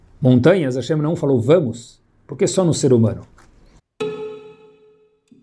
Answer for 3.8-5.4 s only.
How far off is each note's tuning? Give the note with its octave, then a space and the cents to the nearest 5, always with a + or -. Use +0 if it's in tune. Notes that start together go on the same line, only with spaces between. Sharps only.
A4 -45